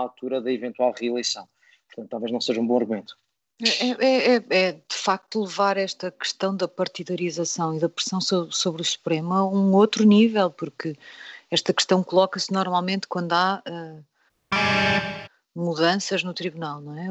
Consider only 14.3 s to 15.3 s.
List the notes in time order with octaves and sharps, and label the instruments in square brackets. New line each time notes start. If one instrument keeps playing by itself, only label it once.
[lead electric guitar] G3 G#3